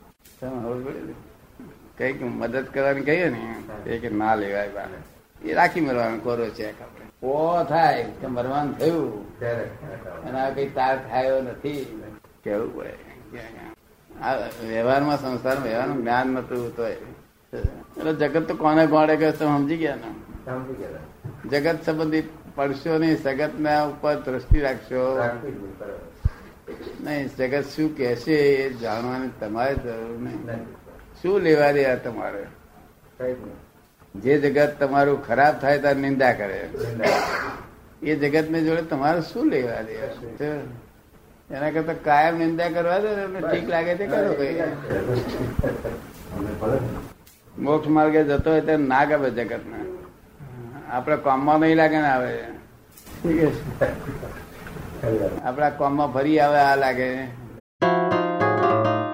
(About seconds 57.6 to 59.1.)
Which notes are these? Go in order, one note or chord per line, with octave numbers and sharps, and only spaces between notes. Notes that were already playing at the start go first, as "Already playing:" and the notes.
F3 E4 F#4
F3 D#4 F4
A2 F#4 G#4
F#4
F4 G4
A2
D#4 F4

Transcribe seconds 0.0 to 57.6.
તમે ખબર કંઈક મદદ કરવાની કહીએ ને, એ કે ના લેવાય બાને એ રાખી મરવાનું કોરો ચેક આપણે. ઓ થાય કે મરવાનું થયું. અને આ કઈ તાર થયો નથી. કેવું પડે? આ વ્યવહારમાં સંસારમાં વ્યવહારનું જ્ઞાન નતું તો એટલે જગત તો કોને કોણે કે તમે સમજી ગયા ને? સમજી ગયા. જગત સંબંધી પડશો નહીં જગત ના ઉપર દ્રષ્ટિ રાખશો. નહીં, બરાબર. નહીં જગત શું કહેશે એ જાણવાની તમારે જરૂર નહીં. શું લેવા દે આ તમારે? કંઈ નહીં. જે જગત તમારું ખરાબ થાય ત્યારે નિંદા કરે. એ જગત ને જોડે તમારે શું લેવા દે તો એના કરતા કાયમ નિંદા કરવા દે એમને ઠીક લાગે તે કરો. મોક્ષ માર્ગે જતો હોય ત્યારે ના ગમે જગત ને આપડે કોમમાં નહીં લાગે ને આવે. આપડા કોમમાં ફરી આવે, આ લાગે.